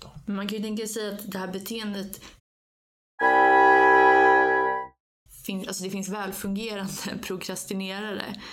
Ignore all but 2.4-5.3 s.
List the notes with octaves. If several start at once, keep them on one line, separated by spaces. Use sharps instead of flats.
C2 G5 G#5 B5